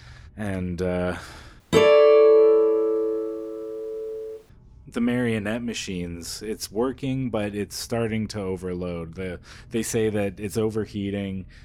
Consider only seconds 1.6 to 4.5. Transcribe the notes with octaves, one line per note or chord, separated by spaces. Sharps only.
E4 A4 C#5 D5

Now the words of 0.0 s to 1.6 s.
and uh,